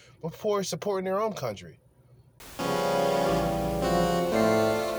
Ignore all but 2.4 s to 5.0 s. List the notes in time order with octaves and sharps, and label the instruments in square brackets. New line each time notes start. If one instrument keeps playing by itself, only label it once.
[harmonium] C#3 G3 [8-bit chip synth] F3 B3 C#4
[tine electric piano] A#1 E3 G4
[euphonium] F3 [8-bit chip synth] C4 F#4
[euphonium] A2 [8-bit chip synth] A3 F4 [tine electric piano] C5 D5 C7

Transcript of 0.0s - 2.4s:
before supporting their own country.